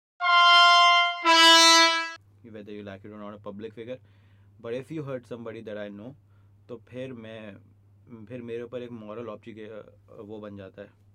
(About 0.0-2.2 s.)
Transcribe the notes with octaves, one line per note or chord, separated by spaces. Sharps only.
F5 C6
E4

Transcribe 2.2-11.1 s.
whether you like it not a public figure but if you hurt somebody that I know तो फिर मैं फिर मेरे ऊपर एक मॉरल ऑब्लिगे वो बन जाता है।